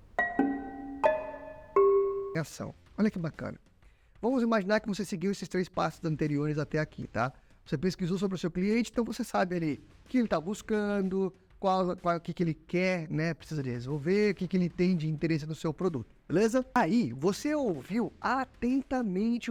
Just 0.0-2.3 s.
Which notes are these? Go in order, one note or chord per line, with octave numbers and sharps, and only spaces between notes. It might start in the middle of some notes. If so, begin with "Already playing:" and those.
F5
C#4
D#5 A5
G4